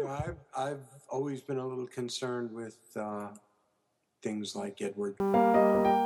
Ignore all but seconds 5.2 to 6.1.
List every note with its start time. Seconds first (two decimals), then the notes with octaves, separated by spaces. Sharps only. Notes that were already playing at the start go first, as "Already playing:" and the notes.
Already playing: G3
5.34 A#3 F5
5.54 G3 D#5
5.75 A#3
5.85 G5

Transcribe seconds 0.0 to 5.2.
know, I've I've always been a little concerned with uh, things like Edward